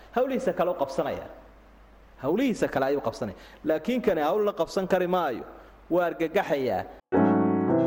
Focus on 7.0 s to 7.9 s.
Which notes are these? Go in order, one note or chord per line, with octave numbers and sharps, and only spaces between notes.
G#2 F#3 A3 C#4 F#4
C3 E3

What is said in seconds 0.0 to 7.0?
Hawlihiisa kale u qabsanaya. Hawlihiisa kale ayuu qabsanaya. Laakiin kani hawlna qabsan kari maayo. Waa argagaxayaa